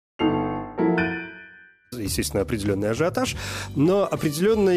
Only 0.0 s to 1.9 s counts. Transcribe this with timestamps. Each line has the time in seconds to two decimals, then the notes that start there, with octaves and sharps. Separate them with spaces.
0.19 G1 D#4 A4 C7 F7
0.78 F3 F#3 E4 A4 A#4
0.97 F#6 G6 A6 D7 D#7